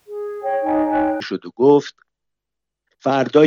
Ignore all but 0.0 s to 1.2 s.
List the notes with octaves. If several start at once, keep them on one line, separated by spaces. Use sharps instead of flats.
G#4
C#5 G5
D#4 C#5 G5 G#5
G5 F#6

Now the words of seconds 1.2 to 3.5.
شد و گفت فردا